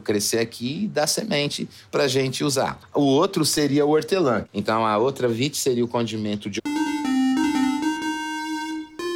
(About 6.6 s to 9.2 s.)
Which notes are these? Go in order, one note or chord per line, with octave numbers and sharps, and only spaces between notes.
D4
D#4
D4
C4
D#4
D4
C4
D4
D#4
D#4
F4